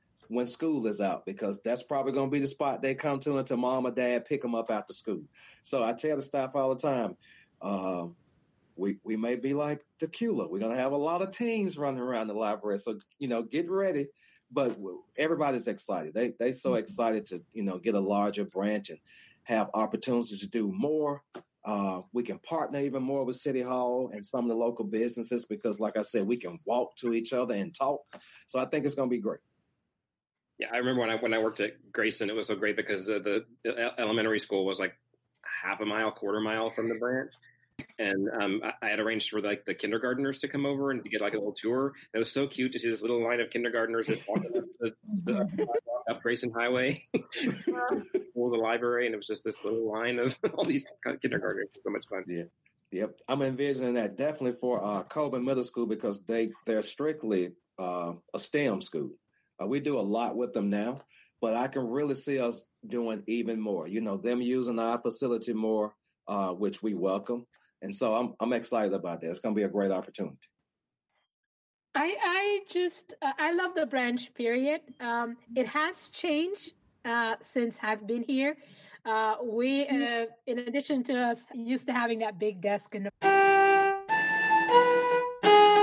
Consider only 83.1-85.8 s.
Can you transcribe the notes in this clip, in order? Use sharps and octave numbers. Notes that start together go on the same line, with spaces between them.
G4
A5
B4
G#4